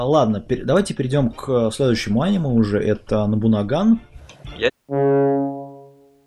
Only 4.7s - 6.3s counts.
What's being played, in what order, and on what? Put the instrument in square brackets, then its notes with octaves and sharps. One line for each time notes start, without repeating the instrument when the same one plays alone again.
[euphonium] C#3